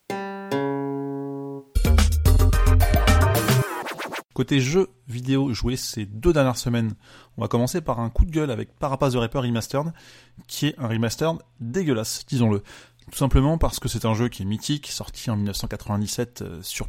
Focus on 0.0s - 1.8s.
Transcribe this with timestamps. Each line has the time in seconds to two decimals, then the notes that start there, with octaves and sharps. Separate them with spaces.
0.10 G3
0.51 C#3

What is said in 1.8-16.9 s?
Côté jeux vidéo joués ces deux dernières semaines, on va commencer par un coup de gueule avec Parapace the Rapper Remastered, qui est un remastered dégueulasse, disons-le. Tout simplement parce que c'est un jeu qui est mythique, sorti en 1997 euh, sur